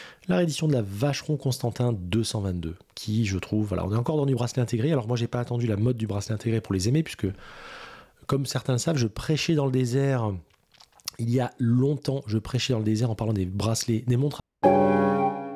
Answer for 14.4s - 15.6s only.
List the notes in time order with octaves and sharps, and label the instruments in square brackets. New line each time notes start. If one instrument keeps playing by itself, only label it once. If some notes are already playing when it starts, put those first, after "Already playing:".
[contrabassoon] G2 [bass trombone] C#3 [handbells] F#4 C#5 G#5 [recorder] G5